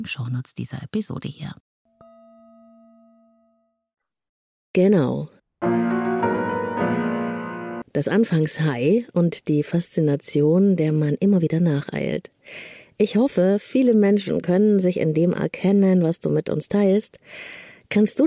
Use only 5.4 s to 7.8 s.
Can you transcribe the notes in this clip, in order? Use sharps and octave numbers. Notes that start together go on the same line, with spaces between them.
A#2 F3 A#3 F4
F#4
F#4
G#2 F#3 B3 A#4
B4
B4
A#2 F3 G#3 B3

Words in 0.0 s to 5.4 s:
Shownotes dieser Episode hier. Genau,